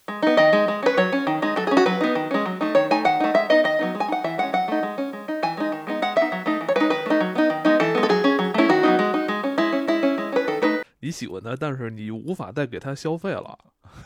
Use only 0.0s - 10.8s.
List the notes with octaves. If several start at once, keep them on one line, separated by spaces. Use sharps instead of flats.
G#3
B3 D#4
D#3 D#5
G#3 D#4
G#3
C#4 B4
F#3 C#5
C#4
D#3
G#3 D#4
F#3 A4
G#4
C#4
F#4
F#3 B4
B3 D#4
D#3
G#3 C#4
F#3
A3 D#4
D#3 C#5
A3 D#4 G#5
D#3 F#5
A3 D#4
G#3 E5
B3 D#4 D#5
D#3 D#5
F#3 B3 D#4
G#3
G#5
D#4 F#5
E3 E5
G#3 C#4 F#5
F#3 F#5
A3 D#4
G#3
C#4
G#3
D#4
E3 G#5
G#3 D#4
D#3
G#3 B3 D#4
G#3 F#5
B3 E5
D#4
F#3
A3 D#4
E3
C#5
G#3 D#4 B4
D#3 B4
A3 D#4
F#3
B3 D#4
D#3
G#3 B3 D#4
E3 A4
G#3 B3
A4
F#3 G#4
C#4
F#3
A3 C#4 E4
D#3 F#4
F#3 B3 D#4
G#3
D#4
G#3
C#4
G#3 E4
C#4
G#3 E4
C#4
G#3
C#4 B4
D#3 A4
A3 D#4 B4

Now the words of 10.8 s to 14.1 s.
你喜欢它，但是你无法再给它消费了。